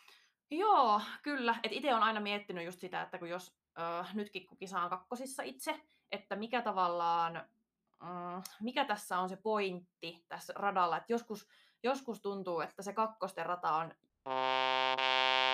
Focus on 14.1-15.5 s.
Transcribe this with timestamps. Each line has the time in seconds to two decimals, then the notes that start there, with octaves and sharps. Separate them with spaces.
14.27 C3
14.98 C3